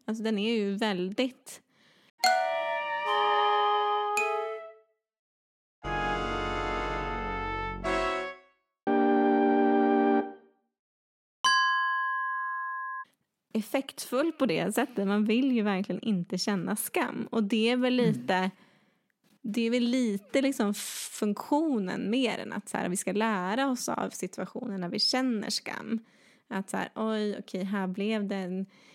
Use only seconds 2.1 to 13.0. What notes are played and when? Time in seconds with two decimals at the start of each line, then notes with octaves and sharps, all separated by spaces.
2.24 D5 E5 F#5 A#5 F#6
3.07 G#4 C6
4.17 A4 E5 D#7
5.84 F#1 A#2 D3 D#3 G#4 F5 F#5 G#5
6.29 A4
7.84 F#3 C4 E4 C#5 E5
8.87 A#3 D4 G4 G5
11.44 C6 G#6